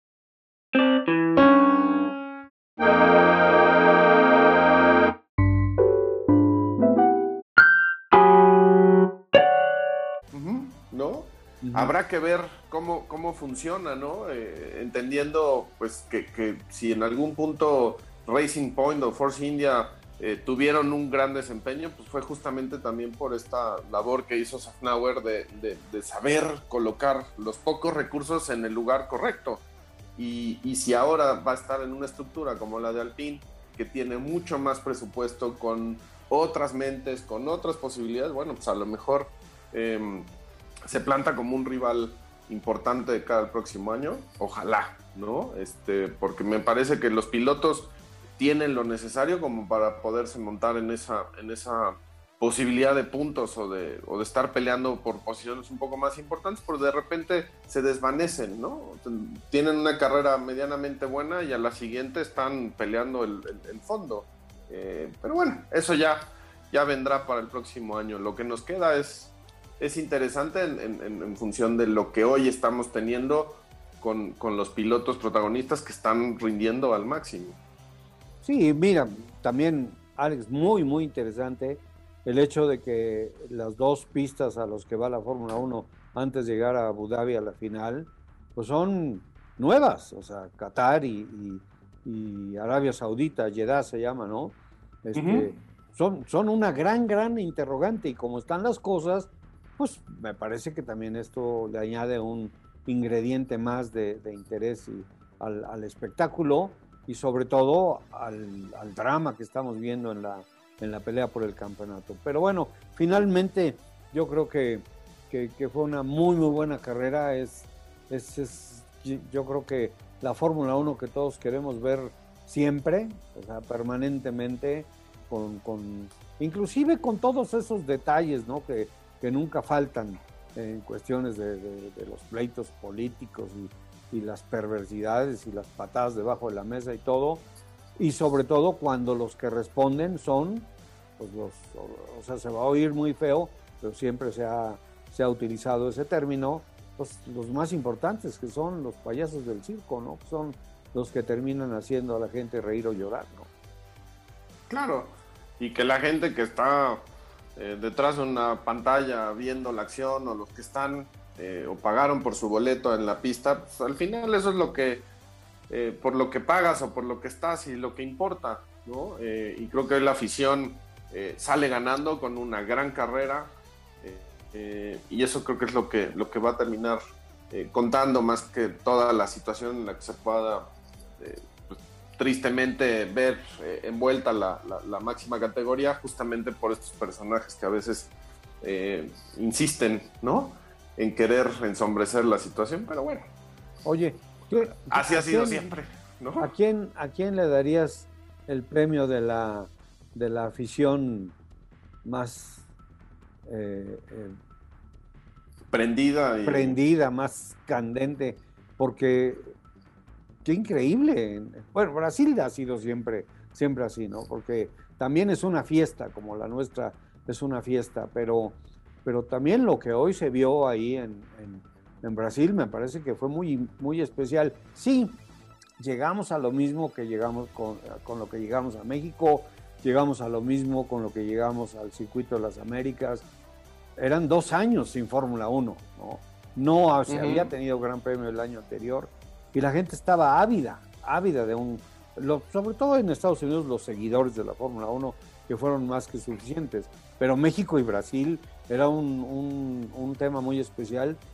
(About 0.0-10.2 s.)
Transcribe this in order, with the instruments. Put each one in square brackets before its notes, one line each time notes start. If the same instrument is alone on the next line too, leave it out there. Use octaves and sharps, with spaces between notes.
[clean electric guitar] C4 D5
E3
[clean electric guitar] G2 C#5 [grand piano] C#4
[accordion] F2 A#3 D#4 G5
[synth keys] A1 G2 D4 C6 B6 C#7
F#4 G4 A4 B4 C#5
G#2 D4 F4 G#4 C5 B5
A3 B3 C4 G#4 B4 E5
E4 G4 F#5
[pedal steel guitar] F6 G6
F#3 G4 G#5 B5 D#6
C#5 D5 F#5